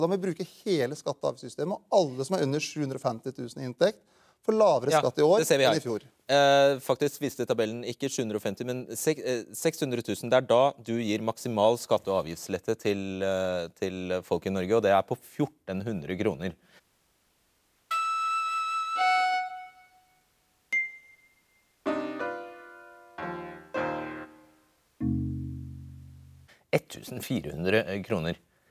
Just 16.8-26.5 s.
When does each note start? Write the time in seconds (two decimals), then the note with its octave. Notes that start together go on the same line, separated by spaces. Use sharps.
17.91 E6
18.97 F#5
20.73 C7
21.86 C3 D4 D#4
22.19 F4 B4 D5
23.18 D#2 F3
23.74 D#2 A#2 D#3 C5
25.01 E2 C3 A3 C4 D#4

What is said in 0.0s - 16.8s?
Og da må vi bruke hele skatte- og avgiftssystemet. Og alle som er under 750 000 i inntekt, får lavere ja, skatt i år enn i fjor. Eh, faktisk viste tabellen ikke 750 men 600 000. Eh, det er da du gir maksimal skatte- og avgiftslette til, eh, til, folk i Norge, og det er på 1400 kroner.